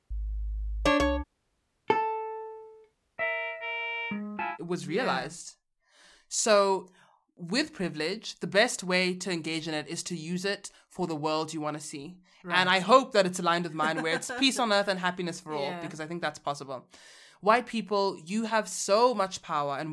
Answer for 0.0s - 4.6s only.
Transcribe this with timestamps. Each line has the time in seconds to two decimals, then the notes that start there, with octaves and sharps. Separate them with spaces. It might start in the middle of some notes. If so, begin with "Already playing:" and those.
0.10 G#1
0.85 D4 C#5
1.00 C2 C#5
1.90 A4
3.19 A#4 E5
3.61 A#4
4.11 G#3
4.39 E4 F4 G#5 A5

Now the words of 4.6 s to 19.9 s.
it was realized. So with privilege, the best way to engage in it is to use it for the world you want to see. And I hope that it's aligned with mine where it's peace on earth and happiness for all, Yeah. because I think that's possible. White people, you have so much power in